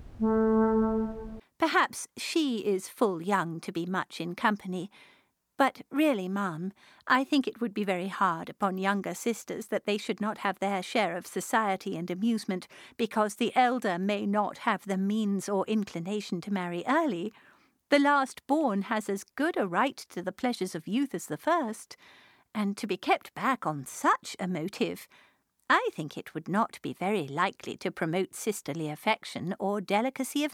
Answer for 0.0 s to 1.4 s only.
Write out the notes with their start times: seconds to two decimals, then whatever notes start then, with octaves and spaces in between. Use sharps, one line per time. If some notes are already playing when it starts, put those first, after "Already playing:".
0.20 A3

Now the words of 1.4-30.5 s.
Perhaps she is full young to be much in company. But really, ma'am, I think it would be very hard upon younger sisters that they should not have their share of society and amusement because the elder may not have the means or inclination to marry early. The last born has as good a right to the pleasures of youth as the first, and to be kept back on such a motive, I think it would not be very likely to promote sisterly affection or delicacy of